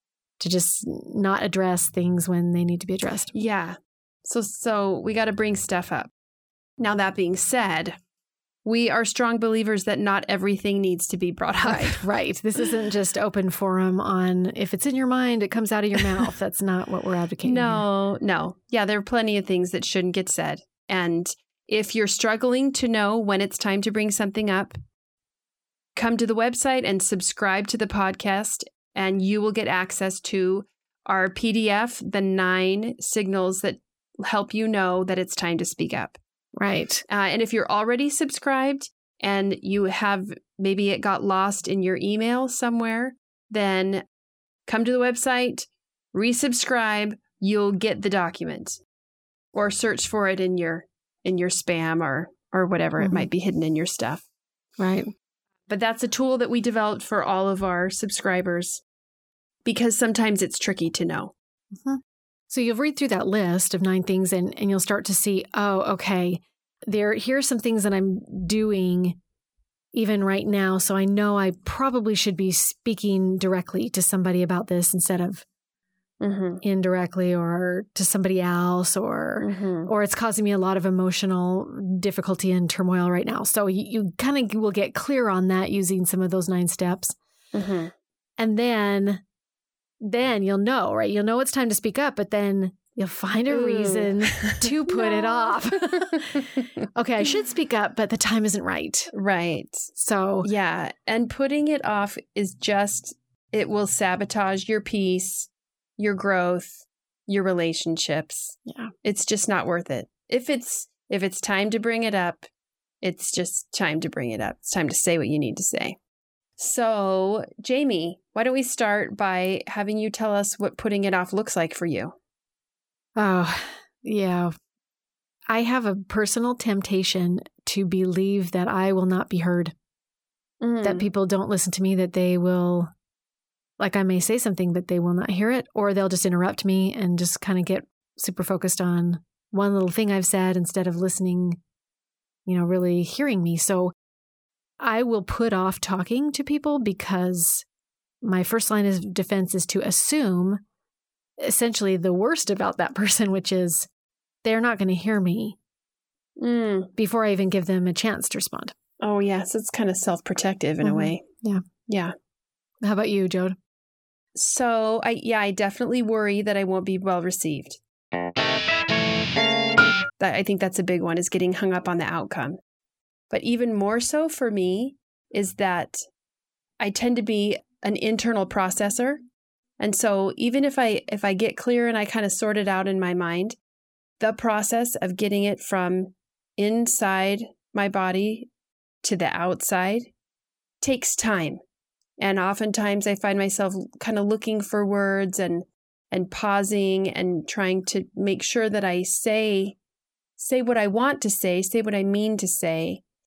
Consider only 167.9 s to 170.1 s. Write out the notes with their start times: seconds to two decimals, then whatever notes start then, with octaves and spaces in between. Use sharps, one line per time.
168.13 F2
168.37 C3 D#3 A3 A4 D#5
168.68 E4 E5
168.89 C2 F2 E3 A3 C#5
169.36 C#3 A3 A#3 F5
169.78 F#3 G5 F6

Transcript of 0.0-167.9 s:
to just not address things when they need to be addressed. Yeah. So so we got to bring stuff up. Now that being said, we are strong believers that not everything needs to be brought up. Right, right. This isn't just open forum on if it's in your mind, it comes out of your mouth. That's not what we're advocating. here. No, no. Yeah, there are plenty of things that shouldn't get said. And if you're struggling to know when it's time to bring something up, come to the website and subscribe to the podcast, and you will get access to our PDF, the nine signals that help you know that it's time to speak up. Right. Uh, and if you're already subscribed and you have maybe it got lost in your email somewhere, then come to the website, resubscribe, you'll get the document. Or search for it in your in your spam or or whatever it Mhm. might be hidden in your stuff. Right. But that's a tool that we developed for all of our subscribers because sometimes it's tricky to know. So you'll read through that list of nine things and, and you'll start to see, oh, okay, there here are some things that I'm doing even right now. So I know I probably should be speaking directly to somebody about this instead of Mm-hmm. indirectly or to somebody else or Mm-hmm. or it's causing me a lot of emotional difficulty and turmoil right now. So you, you kind of will get clear on that using some of those nine steps. Mm-hmm. And then then you'll know, right? You'll know it's time to speak up, but then you'll find a Ooh. reason to put it off. okay, I should speak up, but the time isn't right. right. So, Yeah. And putting it off is just, it will sabotage your peace, your growth, your relationships. Yeah. It's just not worth it. If it's, if it's time to bring it up, it's just time to bring it up. It's time to say what you need to say. So, Jamie, why don't we start by having you tell us what putting it off looks like for you? oh, yeah. I have a personal temptation to believe that I will not be heard. Mm-hmm. that people don't listen to me, that they will, like I may say something, but they will not hear it, or they'll just interrupt me and just kind of get super focused on one little thing I've said instead of listening, you know, really hearing me. So I will put off talking to people because my first line of defense is to assume essentially the worst about that person, which is they're not going to hear me Mm. before I even give them a chance to respond. Oh, yes. It's kind of self protective in a Mhm. way. Yeah. Yeah. How about you, Jode? So I yeah, I definitely worry that I won't be well received.